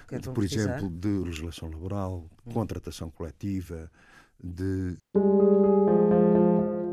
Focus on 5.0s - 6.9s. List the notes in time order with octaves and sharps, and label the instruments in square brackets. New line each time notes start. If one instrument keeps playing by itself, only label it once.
[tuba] G3 [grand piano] G#3
[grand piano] G#4
G#4
[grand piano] F3 [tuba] G#3
[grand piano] F3
F3
F3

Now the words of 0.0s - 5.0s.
de, de por exemplo, de legislação laboral, hum. contratação coletiva, de